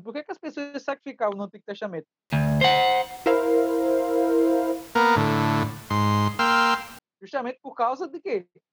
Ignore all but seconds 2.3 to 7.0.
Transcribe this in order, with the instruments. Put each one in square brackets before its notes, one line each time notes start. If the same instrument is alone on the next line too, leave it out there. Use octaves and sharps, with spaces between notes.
[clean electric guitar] D2
C5 F#5
[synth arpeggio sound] E4 A#4 C5 F5
[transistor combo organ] A#3 B3 A#4
A2 D3
G#2 C6
A#3 G5 C6 E6 F6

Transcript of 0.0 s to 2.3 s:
Por que, que as pessoas sacrificavam no Antigo Testamento?